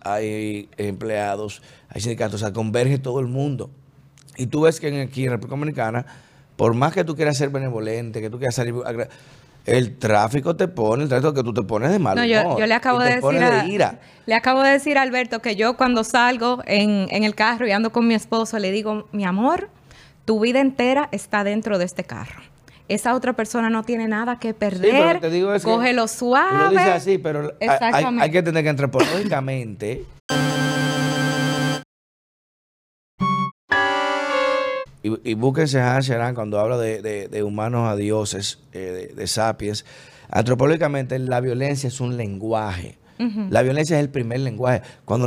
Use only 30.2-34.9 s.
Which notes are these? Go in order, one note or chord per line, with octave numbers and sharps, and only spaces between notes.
D3 C4 G6
C#3 F#3 G3 C#6
C#4 D4 G4 D5 B5 G#6
C5 C#5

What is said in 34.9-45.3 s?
y, y búsquense a Sharan cuando habla de, de- de humanos a dioses, eh, de, de sapiens, antropológicamente la violencia es un lenguaje. La violencia es el primer lenguaje. Cuando